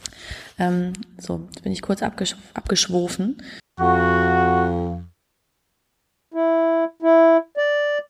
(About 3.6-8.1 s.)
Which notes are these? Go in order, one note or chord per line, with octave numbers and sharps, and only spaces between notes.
F2 F#4
E4
E4
D5